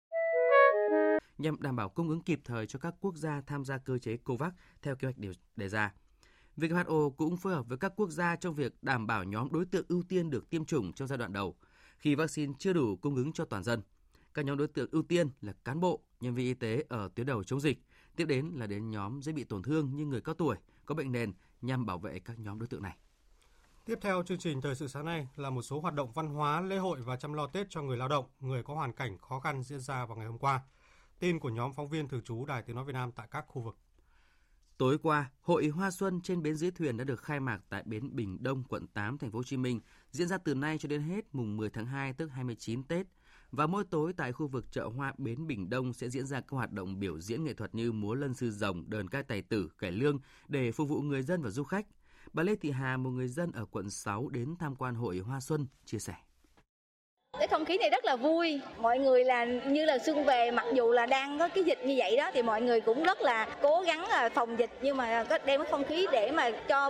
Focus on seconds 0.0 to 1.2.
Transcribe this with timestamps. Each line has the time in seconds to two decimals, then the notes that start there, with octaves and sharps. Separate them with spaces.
0.12 E5
0.31 B4
0.51 C#5 D#5
0.71 G#4
0.91 D#4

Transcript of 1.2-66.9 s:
nhằm đảm bảo cung ứng kịp thời cho các quốc gia tham gia cơ chế COVAX theo kế hoạch đề ra. WHO cũng phối hợp với các quốc gia trong việc đảm bảo nhóm đối tượng ưu tiên được tiêm chủng trong giai đoạn đầu, khi vaccine chưa đủ cung ứng cho toàn dân. Các nhóm đối tượng ưu tiên là cán bộ, nhân viên y tế ở tuyến đầu chống dịch, tiếp đến là đến nhóm dễ bị tổn thương như người cao tuổi, có bệnh nền nhằm bảo vệ các nhóm đối tượng này. Tiếp theo chương trình thời sự sáng nay là một số hoạt động văn hóa, lễ hội và chăm lo Tết cho người lao động, người có hoàn cảnh khó khăn diễn ra vào ngày hôm qua. Tin của nhóm phóng viên thường trú Đài Tiếng nói Việt Nam tại các khu vực. Tối qua, Hội Hoa Xuân trên bến dưới thuyền đã được khai mạc tại bến Bình Đông, quận 8, thành phố Hồ Chí Minh, diễn ra từ nay cho đến hết mùng 10 tháng 2 tức 29 Tết. Và mỗi tối tại khu vực chợ hoa bến Bình Đông sẽ diễn ra các hoạt động biểu diễn nghệ thuật như múa lân sư rồng, đờn ca tài tử, cải lương để phục vụ người dân và du khách. Bà Lê Thị Hà, một người dân ở quận 6 đến tham quan Hội Hoa Xuân, chia sẻ. Cái không khí này rất là vui, mọi người là như là xuân về mặc dù là đang có cái dịch như vậy đó thì mọi người cũng rất là cố gắng là phòng dịch nhưng mà có đem cái không khí để mà cho